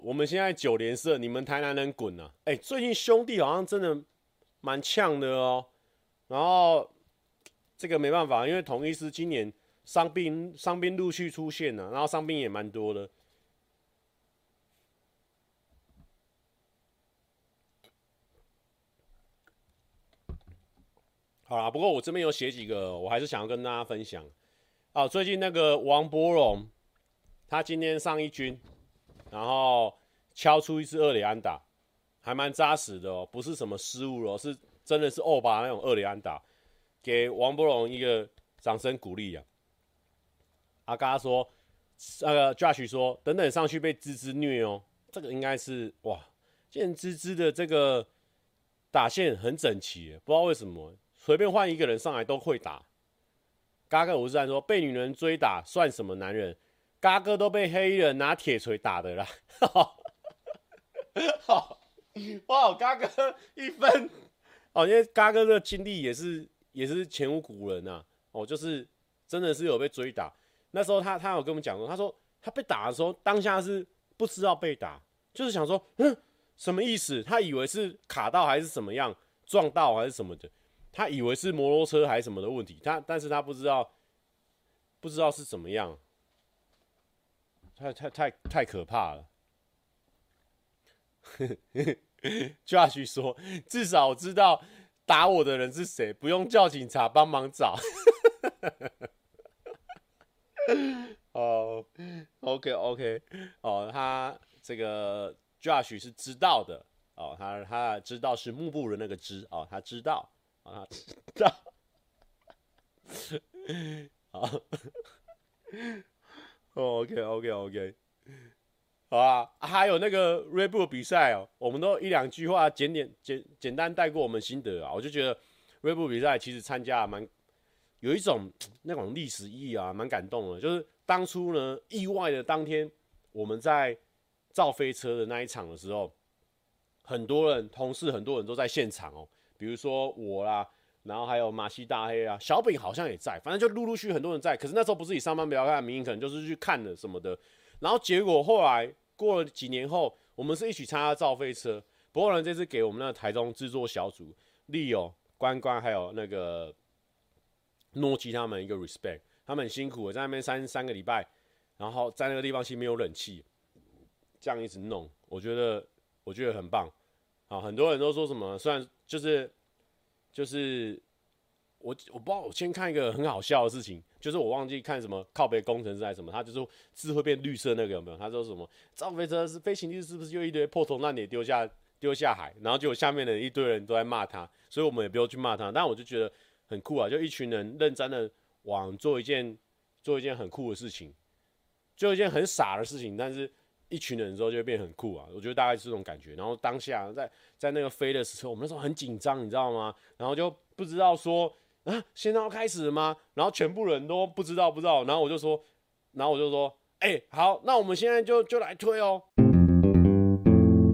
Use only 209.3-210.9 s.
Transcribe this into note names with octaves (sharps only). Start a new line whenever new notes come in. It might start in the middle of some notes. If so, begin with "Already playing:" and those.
A2 C3
F2
F2
G2
F2
G2
F2 A2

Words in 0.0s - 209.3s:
我们现在九连胜，你们台南人滚呐！哎，最近兄弟好像真的蛮呛的哦。然后这个没办法，因为同一师今年伤病伤病陆续出现了，然后伤病也蛮多的。好啦，不过我这边有写几个，我还是想要跟大家分享。啊，最近那个王柏荣，他今天上一军。然后敲出一支二垒安打，还蛮扎实的哦，不是什么失误哦，是真的是欧巴那种二垒安打，给王柏融一个掌声鼓励啊！阿嘎说，那个 Josh 说，等等上去被滋滋虐哦，这个应该是哇，见滋滋的这个打线很整齐，不知道为什么随便换一个人上来都会打。嘎哥五十三说，被女人追打算什么男人？嘎哥都被黑人拿铁锤打的啦，好，哇，嘎哥一分。哦，因为嘎哥的经历也是也是前无古人呐，哦，就是真的是有被追打，那时候他他有跟我们讲过，他说他被打的时候当下是不知道被打，就是想说嗯什么意思，他以为是卡到还是怎么样撞到还是什么的，他以为是摩托车还是什么的问题，他但是他不知道不知道是怎么样。太太太太可怕了！Josh 说：“至少我知道打我的人是谁，不用叫警察帮忙找。”哦，OK OK，哦，他这个 Josh 是知道的哦，他他知道是幕布的那个知哦，他知道 啊，他知道。好。哦，OK，OK，OK。好啊，还有那个 Reebu 比赛哦，我们都一两句话简点简简单带过我们心得啊。我就觉得 Reebu 比赛其实参加蛮 有一种那种历史意义啊，蛮感动的。就是当初呢，意外的当天我们在造飞车的那一场的时候，很多人同事很多人都在现场哦，比如说我啦，然后还有马西大黑啊，小饼好像也在，反正就陆陆续很多人在。可是那时候不是以上班不要看，明明可能就是去看的什么的。然后结果后来过了几年后，我们是一起参加造飞车。不过呢，这次给我们那个台中制作小组利友、关关还有那个 诺基他们一个 respect，他们很辛苦，在那边三三个礼拜，然后在那个地方其实没有冷气，这样一直弄，我觉得我觉得很棒。啊，很多人都说什么，虽然就是就是。我我不知道，我先看一个很好笑的事情，就是我忘记看什么靠北工程师还是什么，他就说字会变绿色那个有没有？他说什么造飞车是飞行器是不是就一堆破铜烂铁丢下丢下海，然后就下面的一堆人都在骂他，所以我们也不用去骂他。但我就觉得很酷啊，就一群人认真的往做一件做一件很酷的事情，做一件很傻的事情，但是一群人之后就会变很酷啊。我觉得大概是这种感觉。然后当下在在那个飞的时候，我们那时候很紧张，你知道吗？然后就不知道说。啊，现在要开始了吗？然后全部人都不知道，不知道。然后我就说，然后我就说，哎、好，那我们现在就就来推哦。